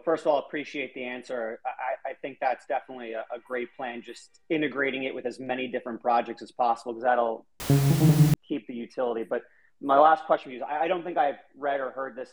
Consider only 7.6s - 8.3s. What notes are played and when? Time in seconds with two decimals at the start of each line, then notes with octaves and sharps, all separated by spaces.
7.70 C#3
7.91 E3
8.00 D#3
8.09 D3